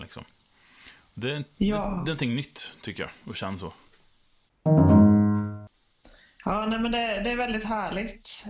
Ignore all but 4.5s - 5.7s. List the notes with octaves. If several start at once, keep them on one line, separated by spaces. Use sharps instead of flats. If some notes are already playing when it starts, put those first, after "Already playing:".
D#3
F#2
G#2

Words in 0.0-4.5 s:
Liksom. Det, ja. det, det är någonting nytt, tycker jag, att känna så.